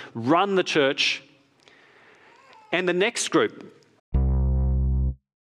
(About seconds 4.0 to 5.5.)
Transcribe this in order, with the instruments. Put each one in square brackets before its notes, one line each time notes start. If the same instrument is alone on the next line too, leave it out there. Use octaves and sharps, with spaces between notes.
[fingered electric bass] C2